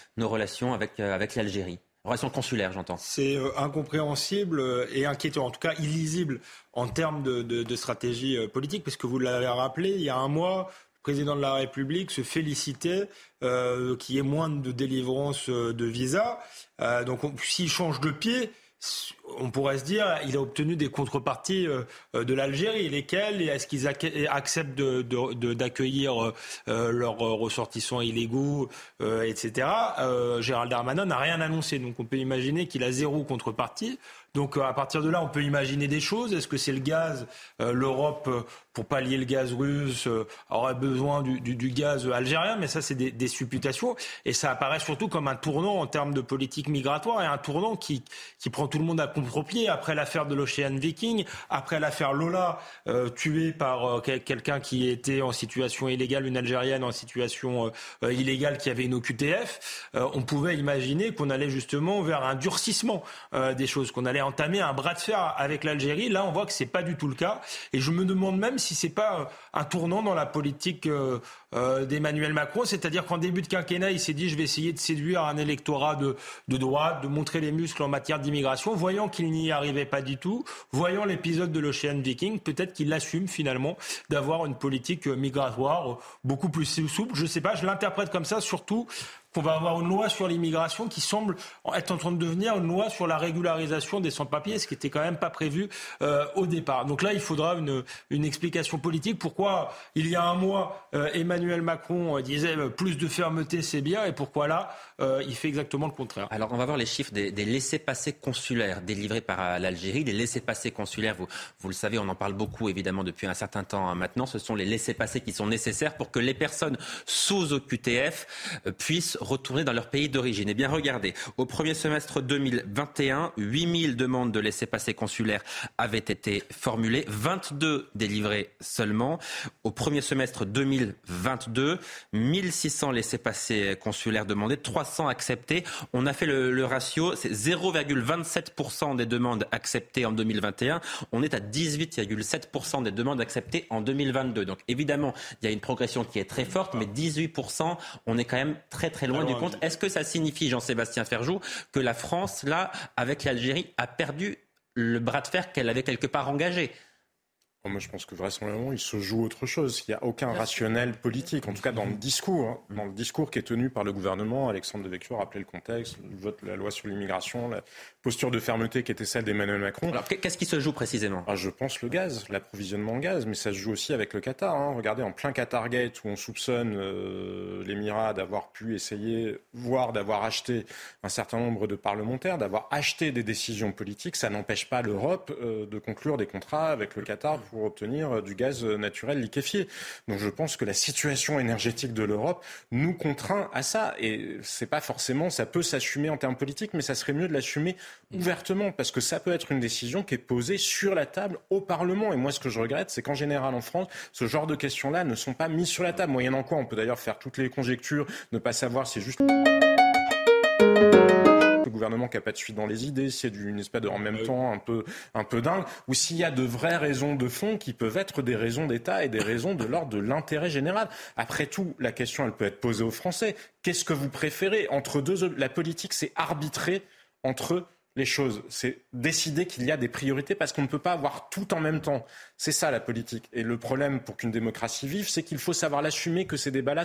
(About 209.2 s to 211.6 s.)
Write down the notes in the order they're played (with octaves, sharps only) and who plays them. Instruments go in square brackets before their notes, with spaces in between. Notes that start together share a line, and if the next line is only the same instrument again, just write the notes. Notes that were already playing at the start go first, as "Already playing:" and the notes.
Already playing: [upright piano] C#4
[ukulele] F#5
D#5
D#5
F#5
F#5
D#5
A#4
D#5
[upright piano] G#3 [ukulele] A#4
[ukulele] D#5
[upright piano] G#3
[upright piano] F#3 [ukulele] A#4
[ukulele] D#5
[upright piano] D#4 [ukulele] G#4
[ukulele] B4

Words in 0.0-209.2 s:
nos relations avec, euh, avec l'Algérie? Relations consulaires, j'entends. C'est euh, incompréhensible et inquiétant, en tout cas illisible en termes de, de stratégie politique, parce que vous l'avez rappelé, il y a un mois, président de la République se félicitait euh, qu'il y ait moins de délivrance de visas. Euh, donc s'il change de pied, on pourrait se dire, il a obtenu des contreparties euh, de l'Algérie. Lesquelles Est-ce qu'ils acceptent d'accueillir euh, leurs ressortissants illégaux, etc. Gérald Darmanin n'a rien annoncé, donc on peut imaginer qu'il a zéro contrepartie. Donc à partir de là, on peut imaginer des choses. Est-ce que c'est le gaz L'Europe, pour pallier le gaz russe, aurait besoin du, gaz algérien, mais ça, c'est des, supputations. Et ça apparaît surtout comme un tournant en termes de politique migratoire et un tournant qui, qui prend tout le monde à contre-pied après l'affaire de l'Ocean Viking, après l'affaire Lola, euh, tuée par euh, quelqu'un qui était en situation illégale, une Algérienne en situation euh, illégale qui avait une OQTF. on pouvait imaginer qu'on allait justement vers un durcissement des choses, qu'on allait entamer un bras de fer avec l'Algérie. Là, on voit que c'est pas du tout le cas. Et je me demande même si c'est pas un tournant dans la politique d'Emmanuel Macron, c'est-à-dire qu'en début de quinquennat, il s'est dit je vais essayer de séduire un électorat de, de droite, de montrer les muscles en matière d'immigration, voyant qu'il n'y arrivait pas du tout, voyant l'épisode de l'Ocean Viking, peut-être qu'il assume finalement d'avoir une politique migratoire beaucoup plus souple. Je ne sais pas, je l'interprète comme ça, surtout qu'on va avoir une loi sur l'immigration qui semble être en train de devenir une loi sur la régularisation des sans-papiers, ce qui n'était quand même pas prévu euh, au départ. Donc là, il faudra une, une, explication politique. Pourquoi, il y a un mois, euh, Emmanuel Macron euh, disait plus de fermeté, c'est bien, et pourquoi là, il fait exactement le contraire Alors, on va voir les chiffres des, des laissés-passer consulaires délivrés par l'Algérie. Les laissés-passer consulaires, vous, vous le savez, on en parle beaucoup, évidemment, depuis un certain temps hein, maintenant. Ce sont les laissés-passer qui sont nécessaires pour que les personnes sous OQTF puissent retourner dans leur pays d'origine. Eh bien, regardez, au premier semestre 2021, 8000 demandes de laissez-passer consulaires avaient été formulées, 22 délivrées seulement. Au premier semestre 2022, 1600 laissez-passer consulaires demandés, 300 acceptés. On a fait le, le ratio, c'est 0,27% des demandes acceptées en 2021. On est à 18,7% des demandes acceptées en 2022. Donc évidemment, il y a une progression qui est très forte, mais 18%, on est quand même très très loin loin du compte. Est-ce que ça signifie, Jean-Sébastien Ferjou, que la France, là, avec l'Algérie, a perdu le bras de fer qu'elle avait quelque part engagé? Moi, je pense que vraisemblablement, il se joue autre chose. Il n'y a aucun rationnel politique, en tout cas dans le discours, hein. dans le discours qui est tenu par le gouvernement. Alexandre Devecchio a rappelé le contexte, le vote de la loi sur l'immigration, la posture de fermeté qui était celle d'Emmanuel Macron. Alors, qu'est-ce qui se joue précisément? Ah, Je pense le gaz, l'approvisionnement en gaz, mais ça se joue aussi avec le Qatar. Hein. Regardez, en plein Qatargate, où on soupçonne euh, l'Émirat d'avoir pu essayer, voire d'avoir acheté un certain nombre de parlementaires, d'avoir acheté des décisions politiques, ça n'empêche pas l'Europe euh, de conclure des contrats avec le Qatar pour obtenir euh, du gaz naturel liquéfié. Donc je pense que la situation énergétique de l'Europe nous contraint à ça. Et c'est pas forcément, ça peut s'assumer en termes politiques, mais ça serait mieux de l'assumer ouvertement, parce que ça peut être une décision qui est posée sur la table au Parlement. Et moi, ce que je regrette, c'est qu'en général, en France, ce genre de questions-là ne sont pas mises sur la table. Moyennant quoi, on peut d'ailleurs faire toutes les conjectures, ne pas savoir si c'est juste